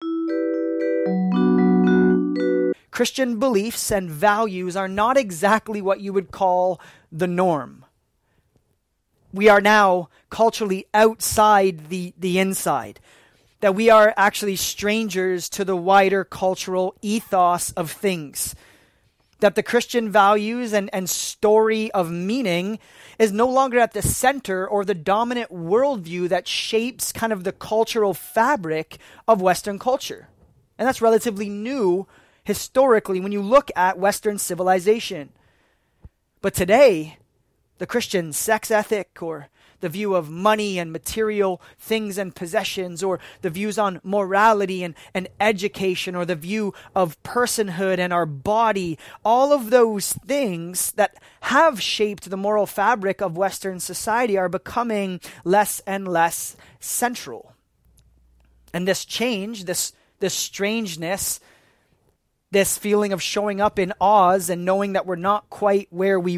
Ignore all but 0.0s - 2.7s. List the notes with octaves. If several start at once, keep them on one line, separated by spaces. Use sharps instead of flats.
E4
G4 B4 D5
E4
G4 B4 D5
F#3
B3 D4 F#4
F#3
B3 D4 F#4
D4
F#4 B4